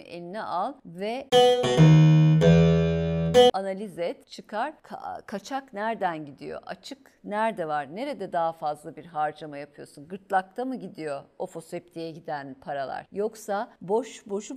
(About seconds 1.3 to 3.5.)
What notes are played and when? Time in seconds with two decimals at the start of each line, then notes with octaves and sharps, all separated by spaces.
1.32 B3
1.63 B2
1.78 D#2
2.41 E2
3.34 B3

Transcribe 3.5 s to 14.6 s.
analiz et, çıkar. Ka- kaçak nereden gidiyor? Açık nerede var? Nerede daha fazla bir harcama yapıyorsun? Gırtlakta mı gidiyor o foseptiğe giden paralar? Yoksa boş boşu